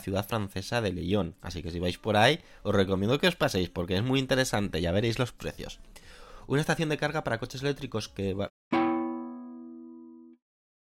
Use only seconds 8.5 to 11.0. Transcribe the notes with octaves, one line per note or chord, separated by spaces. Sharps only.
B3 E4 C#5 F#5 G5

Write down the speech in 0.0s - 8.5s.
ciudad francesa de Lyon. Así que si vais por ahí, os recomiendo que os paséis porque es muy interesante, ya veréis los precios. Una estación de carga para coches eléctricos que